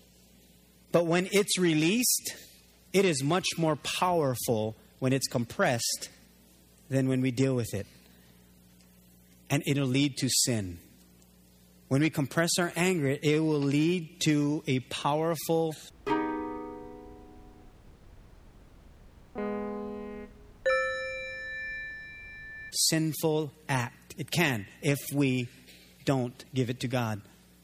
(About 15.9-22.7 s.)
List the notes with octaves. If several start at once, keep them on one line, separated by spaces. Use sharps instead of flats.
B3 D#4 G4 G#4
G#3 B3
C5 E6 A6 D7